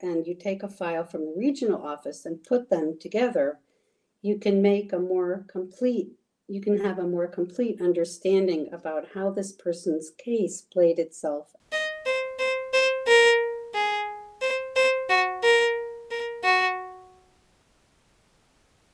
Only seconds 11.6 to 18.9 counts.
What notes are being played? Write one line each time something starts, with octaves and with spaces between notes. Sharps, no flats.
D#5
C5
C5
C5
A#4
G#4
C5
C5
F#4
A#4
A#4
F#4